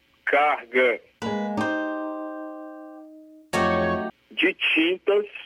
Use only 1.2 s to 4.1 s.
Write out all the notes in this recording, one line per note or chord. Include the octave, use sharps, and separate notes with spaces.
G#3 A#3 B4
D#4 G4 C5
F2 F#3 A3 D#4 F#4 G4 C#5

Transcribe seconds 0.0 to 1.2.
carga